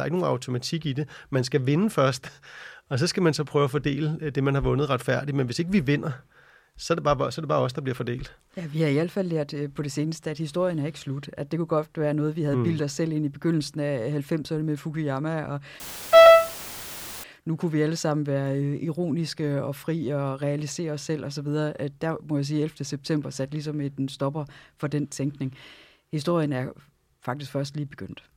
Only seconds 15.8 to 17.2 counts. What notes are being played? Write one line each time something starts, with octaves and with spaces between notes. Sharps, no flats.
E5